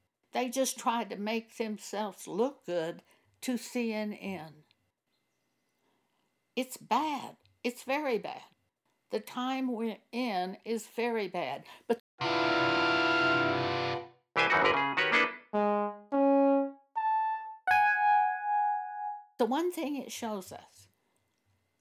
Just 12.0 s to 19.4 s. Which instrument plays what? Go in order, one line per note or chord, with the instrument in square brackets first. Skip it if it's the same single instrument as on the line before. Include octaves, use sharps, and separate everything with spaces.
[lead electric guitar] C3 D4 [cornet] E4 [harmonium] F4 B4 F#5 [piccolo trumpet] F6
[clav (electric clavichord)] C2 E3 G4 C5 G#5 A5
F#2 D#3 E3 D#4 F#4
G1 E2 D3 A#4 B4
C#3 G#4
D#3 F#4 G4 B4 C#5
A#3 B3 D4 E4 A4 B4
[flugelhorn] G#3
C#4
A5
[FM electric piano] F#5 G#5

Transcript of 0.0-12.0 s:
They just tried to make themselves look good to CNN. It's bad. It's very bad. The time we're in is very bad. But